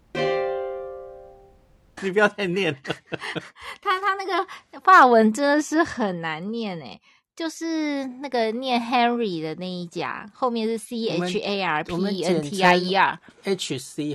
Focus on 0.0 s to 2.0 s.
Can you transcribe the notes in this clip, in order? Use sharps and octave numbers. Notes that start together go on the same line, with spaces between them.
G4 C5 D5 F5